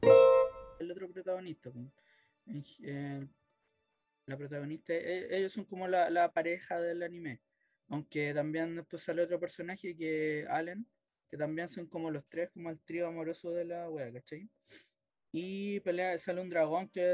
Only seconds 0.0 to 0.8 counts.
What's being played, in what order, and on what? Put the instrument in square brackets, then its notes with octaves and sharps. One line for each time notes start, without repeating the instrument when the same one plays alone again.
[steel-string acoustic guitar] A#4
C5
E5